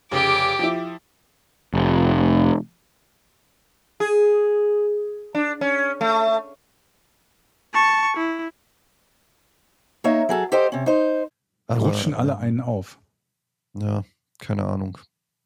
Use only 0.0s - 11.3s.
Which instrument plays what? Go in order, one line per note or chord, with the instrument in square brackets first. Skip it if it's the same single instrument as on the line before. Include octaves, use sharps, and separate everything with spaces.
[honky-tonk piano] F1 C#3 [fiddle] G4 D6
[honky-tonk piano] F3 E4
[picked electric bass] F1
[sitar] G#4
D4
C#4
A3
[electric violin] A5 C#6
E4
[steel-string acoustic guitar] A#3 D#4 C#5 E5
F#3 G#4 A4
G4 A4 C5 D#5 G5
C3 C#4
D#4 C5